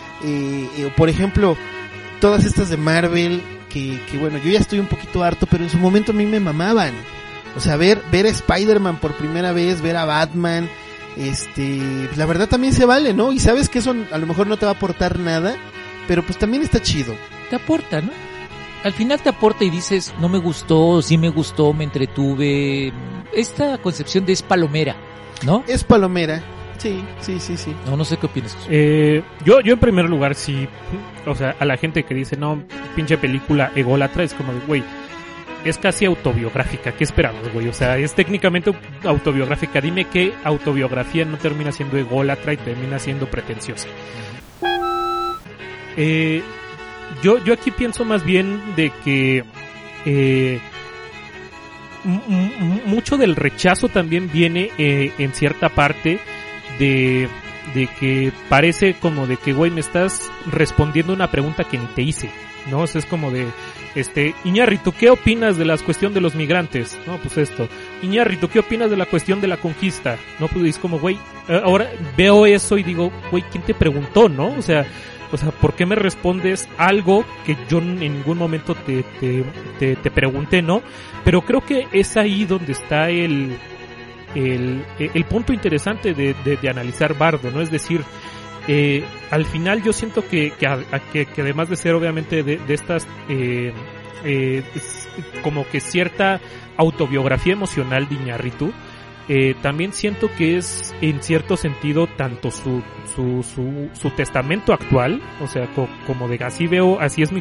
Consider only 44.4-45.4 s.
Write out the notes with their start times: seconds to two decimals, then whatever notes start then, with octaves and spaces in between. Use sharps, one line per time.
44.62 F4 G5 G#5
44.81 E6